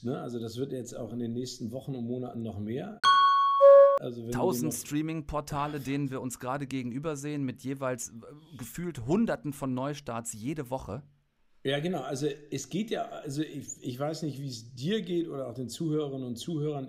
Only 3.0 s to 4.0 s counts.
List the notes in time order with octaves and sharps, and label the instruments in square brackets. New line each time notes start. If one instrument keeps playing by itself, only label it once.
[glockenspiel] C#6 F#6
[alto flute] C#5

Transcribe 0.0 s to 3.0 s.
Ne? Also das wird jetzt auch in den nächsten Wochen und Monaten noch mehr.